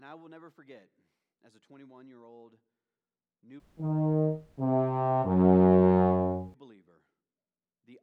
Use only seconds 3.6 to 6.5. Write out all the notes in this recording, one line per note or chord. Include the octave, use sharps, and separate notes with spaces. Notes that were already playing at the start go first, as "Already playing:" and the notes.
D#3
C3
F#2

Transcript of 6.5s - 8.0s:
believer, the